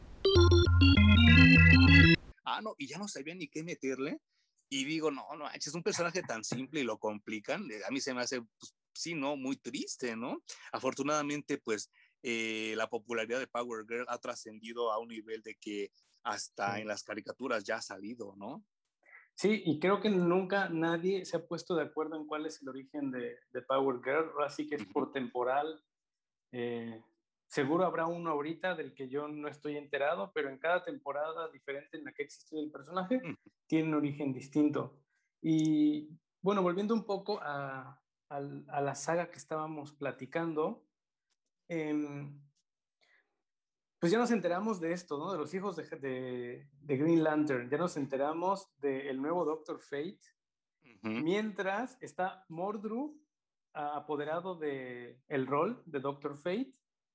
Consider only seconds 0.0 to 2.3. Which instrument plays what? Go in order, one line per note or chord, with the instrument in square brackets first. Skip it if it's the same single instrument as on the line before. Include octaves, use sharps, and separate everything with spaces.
[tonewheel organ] G4
F2 F4
F4
F2
C#4
F2 G#3
A#3
E3
C4
F2
C4
E3 C#4
E4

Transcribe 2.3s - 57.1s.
Ah, no, y ya no sabían ni qué meterle y digo, no, no, es un personaje tan simple y lo complican. A mí se me hace, pues, sí, ¿no? Muy triste, ¿no? Afortunadamente, pues, eh, la popularidad de Power Girl ha trascendido a un nivel de que hasta en las caricaturas ya ha salido, ¿no? Sí, y creo que nunca nadie se ha puesto de acuerdo en cuál es el origen de, de Power Girl, así que es por temporal. Eh, Seguro habrá uno ahorita del que yo no estoy enterado, pero en cada temporada diferente en la que existe el personaje tiene un origen distinto. Y bueno, volviendo un poco a, la saga que estábamos platicando, em, pues ya nos enteramos de esto, ¿no? De los hijos de, Green Lantern, ya nos enteramos del nuevo Doctor Fate, mientras está Mordru apoderado del el rol de Doctor Fate